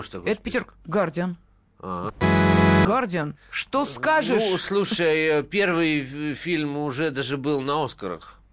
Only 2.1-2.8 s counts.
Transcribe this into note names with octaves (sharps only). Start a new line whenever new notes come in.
F#2 E3 G#3 B4
B4